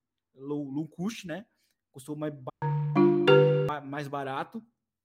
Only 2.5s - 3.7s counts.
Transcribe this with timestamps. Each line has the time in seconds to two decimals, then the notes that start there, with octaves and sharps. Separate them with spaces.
2.62 D3
2.96 G3 D4 F4
3.28 D3 G4 B4